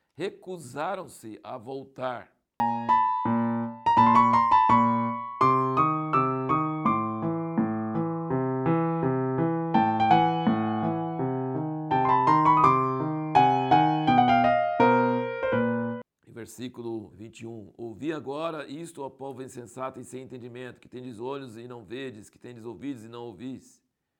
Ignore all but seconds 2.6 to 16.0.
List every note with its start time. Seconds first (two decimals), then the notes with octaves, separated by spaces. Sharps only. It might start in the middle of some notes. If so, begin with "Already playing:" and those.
Already playing: A#2 G#5 A#5
2.89 A5 B5
3.25 A#2
3.86 A#5
3.97 A#2 A5 B5
4.06 C6
4.14 B5 C#6
4.33 A#5 C6
4.51 A5 B5
4.69 A#2 B5 C#6
5.41 C3 C6 D6
5.77 D#3 C#6 D#6
6.13 C3 D6 E6
6.49 D#3 C#6 D#6
6.85 A2 C6 D6
7.22 E3
7.58 A2
7.95 E3
8.30 C3
8.66 E3
9.03 C3
9.38 E3
9.74 A2 G5 A5
10.00 G5
10.10 E3 F#5 G#5
10.47 A2
10.82 E3
11.19 C3
11.55 D#3
11.91 C3 G5 A5
12.05 C6
12.09 A5 B5
12.27 D#3 A#5 C6
12.45 B5 C#6
12.57 D#6
12.63 C3 C6 D6
13.00 D#3
13.35 C3 F#5 G#5
13.71 D#3 F#5 G#5
14.07 B2 G5
14.18 F#5
14.28 F5 G5
14.44 D#5 F5
14.79 B2 A#4 C5
15.43 C5
15.52 A#2 B4